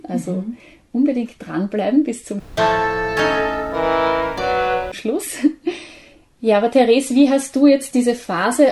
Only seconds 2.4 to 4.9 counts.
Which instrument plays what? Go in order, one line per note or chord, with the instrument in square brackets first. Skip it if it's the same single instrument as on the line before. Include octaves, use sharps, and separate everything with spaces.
[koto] A2 F3 A3 [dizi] A4
[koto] C#4 D#4
[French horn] E3 [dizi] A#4
[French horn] F#3 [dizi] B4 [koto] D5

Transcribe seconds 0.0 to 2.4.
Also mhm. unbedingt dranbleiben bis zum